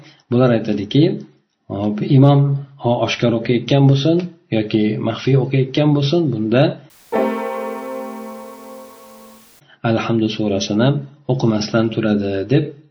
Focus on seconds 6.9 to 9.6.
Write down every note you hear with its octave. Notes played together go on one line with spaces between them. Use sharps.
A3 C4 G4 A4 A#4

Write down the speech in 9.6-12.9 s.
alhamdu surasini o'qimasdan turadi deb